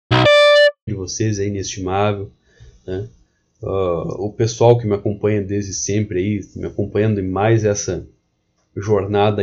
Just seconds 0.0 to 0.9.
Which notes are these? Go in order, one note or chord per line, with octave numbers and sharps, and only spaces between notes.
B1
D5